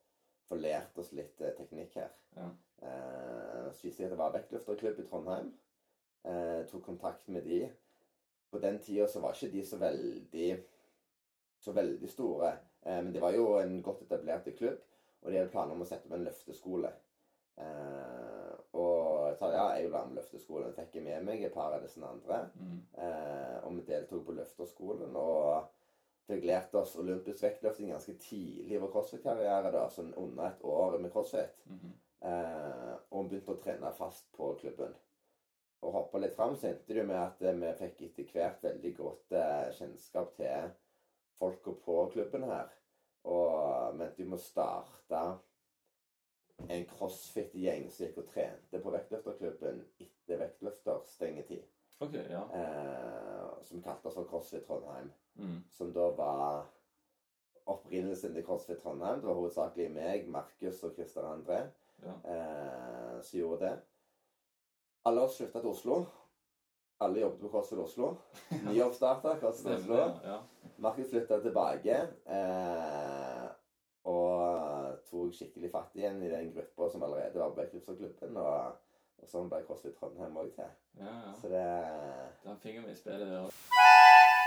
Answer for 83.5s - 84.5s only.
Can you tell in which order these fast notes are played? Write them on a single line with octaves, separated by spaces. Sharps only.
B5 F#5 G#5 A5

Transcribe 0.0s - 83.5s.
få lært oss litt eh, teknikk her. Ja. Eh, så viste jeg at det var vektløfterklubb i Trondheim. Eh, tok kontakt med de. På den tida så var ikke de så veldig så veldig store. Eh, men det var jo en godt etablert klubb, og de hadde planer om å sette opp en løfteskole. Eh, og jeg sa ja, jeg være med løfteskolen. Fikk jeg med meg et par av disse andre. Mm. Eh, og vi deltok på løfterskolen og fikk lært oss olympisk vektløfting ganske tidlig i vår crossfit-karriere. da, sånn under et år med crossfit. Mhm. Eh, og begynte å trene fast på klubben. Og hoppe litt fram, så endte det jo med at eh, vi fikk etter hvert veldig godt eh, kjennskap til folka på klubben her. Og mente vi må starte en crossfit-gjeng som gikk og trente på vektløfterklubben etter vektløfterstengetid. Okay, ja. Eh, som kalte oss for CrossFit Trondheim. Mm. Som da var opprinnelsen til CrossFit Trondheim. Det var hovedsakelig meg, Markus og Christian André ja. eh, som gjorde det. Alle oss flytta til Oslo. Alle jobbet på CrossFit Oslo. Nyoppstarta Stemmer Oslo. ja. Markus flytta tilbake. Eh, og tok skikkelig fatt igjen i den gruppa som allerede var på Bekkrypserklubben. Og, og sånn ble CrossFit Trondheim òg til. Ja, ja. Så det har finger med i spillet der.